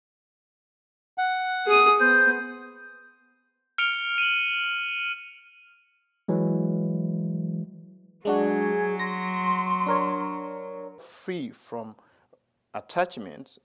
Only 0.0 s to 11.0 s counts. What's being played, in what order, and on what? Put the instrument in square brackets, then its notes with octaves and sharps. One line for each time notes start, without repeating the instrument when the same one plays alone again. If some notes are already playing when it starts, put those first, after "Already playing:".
[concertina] F#5
[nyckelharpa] G#4 D#6
[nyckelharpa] B3 [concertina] C5
[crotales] F6 C#7 D7 F7 G7
D#7 F#7
[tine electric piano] E3 F#3 G#3
[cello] F#3 [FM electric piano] G#3 D4 F#4 [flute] G#4
[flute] C6 [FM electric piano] A#6
[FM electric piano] D4 A#4 C#5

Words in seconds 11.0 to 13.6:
free from attachment